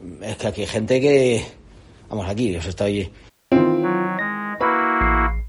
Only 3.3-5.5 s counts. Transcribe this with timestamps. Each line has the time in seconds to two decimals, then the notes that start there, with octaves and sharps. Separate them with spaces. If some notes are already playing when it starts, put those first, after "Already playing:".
3.52 D#3 E3 C4 F4
3.83 F#3
4.19 G#3 A#6
4.61 A#3 E4 F#4 B4 B5
5.01 A1 C7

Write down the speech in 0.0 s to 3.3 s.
es que aquí hay gente que. Vamos, aquí os estoy